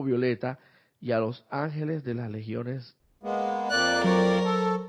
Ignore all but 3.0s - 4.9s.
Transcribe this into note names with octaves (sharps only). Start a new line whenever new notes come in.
G#3 A#3 B3
F2 A#3 D5 F#6
F#3 A#4 C5 C#6
A4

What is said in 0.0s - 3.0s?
violeta y a los ángeles de las legiones